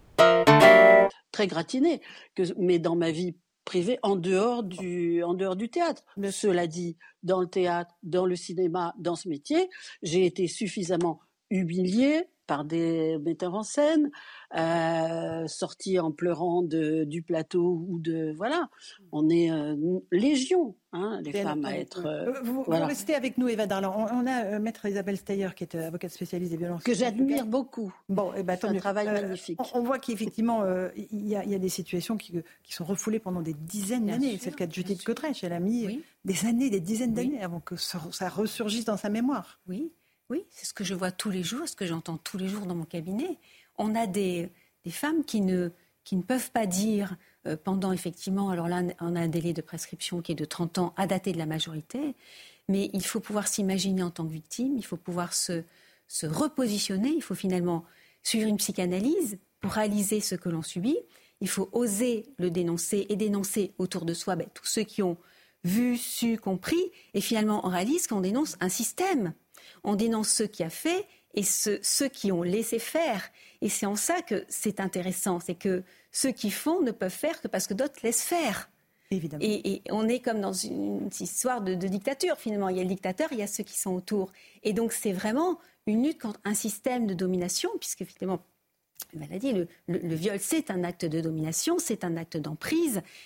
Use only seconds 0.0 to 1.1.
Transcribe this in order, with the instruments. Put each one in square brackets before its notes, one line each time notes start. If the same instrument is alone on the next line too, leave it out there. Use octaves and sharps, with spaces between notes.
[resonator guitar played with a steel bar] F3 A#4 E5
D3 A3
[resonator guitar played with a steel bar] F#3 G3 A#3 [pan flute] E5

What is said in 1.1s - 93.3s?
très gratinées. Que, mais dans ma vie privé en dehors du, en dehors du théâtre. Mais cela dit, dans le théâtre, dans le cinéma, dans ce métier, j'ai été suffisamment humiliée par des metteurs en scène, euh, sortis en pleurant de, du plateau ou de voilà, on est euh, légion, hein, les femmes à être. Euh, vous, restez avec nous, Eva Darlan. On, a euh, maître Isabelle Steyer qui est avocate spécialiste des violences que j'admire beaucoup. Bon, et eh ben, un travail magnifique. On, voit qu'effectivement il y, y, a des situations qui, qui, sont refoulées pendant des dizaines d'années. C'est le cas de Judith Cottreche. Elle a mis des années, des dizaines d'années avant que ça, ça ressurgisse dans sa mémoire. Oui. Oui, c'est ce que je vois tous les jours, ce que j'entends tous les jours dans mon cabinet. On a des, femmes qui ne, peuvent pas dire euh, pendant effectivement, alors là on a un délai de prescription qui est de 30 ans à dater de la majorité, mais il faut pouvoir s'imaginer en tant que victime, il faut pouvoir se, se repositionner, il faut finalement suivre une psychanalyse pour réaliser ce que l'on subit, il faut oser le dénoncer et dénoncer autour de soi ben, tous ceux qui ont vu, su, compris, et finalement on réalise qu'on dénonce un système on dénonce ceux qui a fait et ceux, qui ont laissé faire. Et c'est en ça que c'est intéressant, c'est que ceux qui font ne peuvent faire que parce que d'autres laissent faire. Évidemment. Et, on est comme dans une, histoire de, dictature finalement. Il y a le dictateur, il y a ceux qui sont autour. Et donc c'est vraiment une lutte contre un système de domination, puisque finalement, dit, le viol c'est un acte de domination, c'est un acte d'emprise